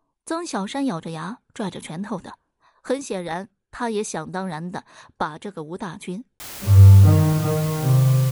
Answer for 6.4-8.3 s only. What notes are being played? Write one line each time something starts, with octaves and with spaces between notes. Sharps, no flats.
G2
D#3
D#3
C3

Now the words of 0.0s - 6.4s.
曾小山咬着牙，拽着拳头的，很显然，他也想当然的把这个吴大军。